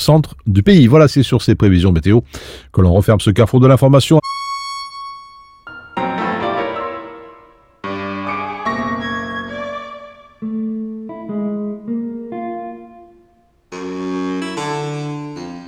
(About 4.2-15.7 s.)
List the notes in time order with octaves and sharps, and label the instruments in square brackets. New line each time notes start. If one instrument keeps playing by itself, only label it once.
[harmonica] C#6
[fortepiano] F6
F2 F#3 C4 A#5
G2 F3 A3
E4 F4 G4 D5
E4 A#4 C#5
C6 E6
[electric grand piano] G2 [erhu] D5
[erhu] G#4 [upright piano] D6 C#7 D7
[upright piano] F#1 B1 [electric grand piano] E5 C#6 A#6
[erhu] G#6
D5
[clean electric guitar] A3
E4
G#3
A#3
F4
[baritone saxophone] F#2
E4
D3
F2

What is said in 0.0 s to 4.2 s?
centre du pays. Voilà, c'est sur ces prévisions météo que l'on referme ce carrefour de l'information.